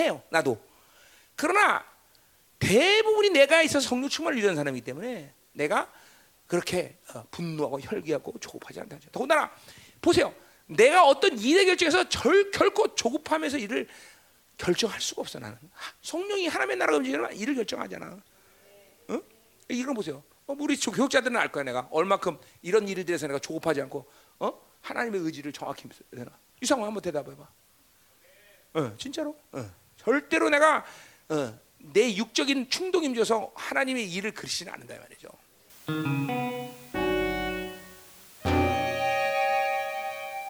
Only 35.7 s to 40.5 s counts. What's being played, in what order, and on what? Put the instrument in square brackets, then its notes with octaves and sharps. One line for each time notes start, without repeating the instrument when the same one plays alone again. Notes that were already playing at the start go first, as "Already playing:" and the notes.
[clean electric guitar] D#3
C#3
B3
[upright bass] G1 [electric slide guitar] F#3 [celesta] D#4 D5 G#5 [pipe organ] F#4
[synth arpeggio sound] F2 B2 D4 [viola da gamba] C#5 D#5 [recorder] G5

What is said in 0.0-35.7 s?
해요. 나도. 그러나 대부분이 내가 있어서 성령 충만을 이루는 사람이기 때문에 내가 그렇게 어, 분노하고 혈기하고 조급하지 않다. 더군다나 보세요. 내가 어떤 일의 결정에서 절, 결코 조급하면서 일을 결정할 수가 없어 나는. 성령이 하나님의 나라가 움직이면 일을 결정하잖아. 어? 이건 보세요. 어, 우리 교육자들은 알 거야 내가 얼마큼 이런 일에 대해서 내가 조급하지 않고 어? 하나님의 의지를 정확히 되나? 이상호 한번 대답해봐. 어, 진짜로. 어. 절대로 내가 어, 내 육적인 충동이 져서 하나님의 일을 그리지는 않는다 말이죠.